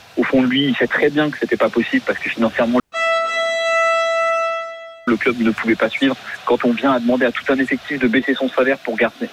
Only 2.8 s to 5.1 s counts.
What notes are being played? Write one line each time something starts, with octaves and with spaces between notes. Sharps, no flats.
E5
E5